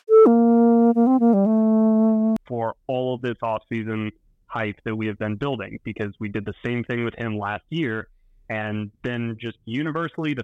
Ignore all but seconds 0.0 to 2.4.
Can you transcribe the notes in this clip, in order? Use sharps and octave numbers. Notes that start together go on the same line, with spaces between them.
A4
A#3
A#3
C4
A#3
G3
A3